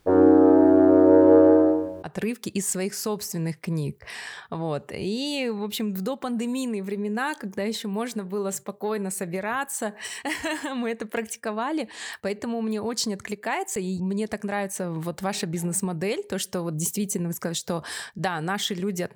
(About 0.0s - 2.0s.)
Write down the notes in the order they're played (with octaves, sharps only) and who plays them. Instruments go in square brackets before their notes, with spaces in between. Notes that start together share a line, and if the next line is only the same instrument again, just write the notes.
[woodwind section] F#2 D#4